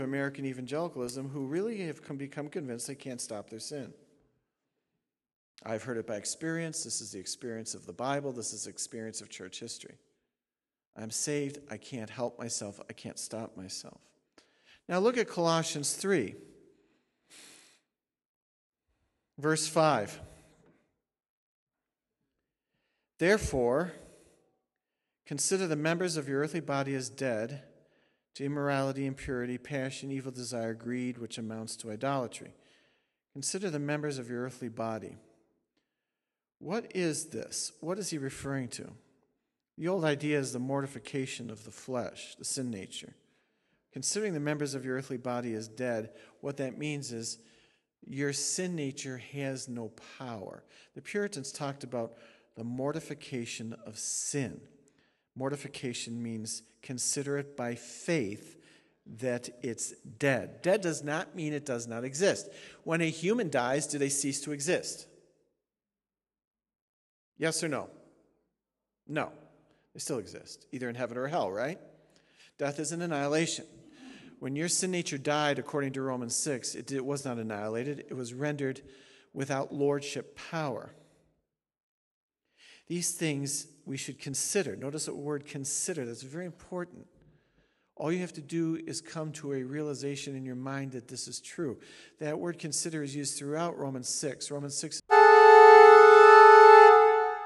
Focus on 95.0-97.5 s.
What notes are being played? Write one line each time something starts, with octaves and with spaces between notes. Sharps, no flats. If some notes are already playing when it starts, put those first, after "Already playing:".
G#4 A4 F#5 A5